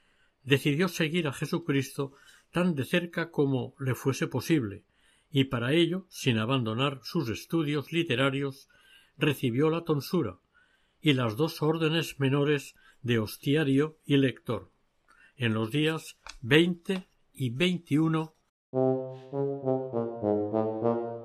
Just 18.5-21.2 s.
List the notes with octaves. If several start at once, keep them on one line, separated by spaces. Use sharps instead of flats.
C3
C#3
C3
A#2
G#2
A2
A#2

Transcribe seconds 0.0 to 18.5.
decidió seguir a Jesucristo tan de cerca como le fuese posible, y para ello, sin abandonar sus estudios literarios, recibió la tonsura y las dos órdenes menores de hostiario y lector. En los días 20 y 21